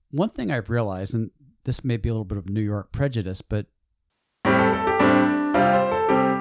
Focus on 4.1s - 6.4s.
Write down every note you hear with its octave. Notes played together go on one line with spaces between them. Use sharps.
A2 G3 C4 G4
A4
A4
G4
A2 G3 C4 D4
C3 G3 C4 F4
C5
A4
C3 G3 C4 G4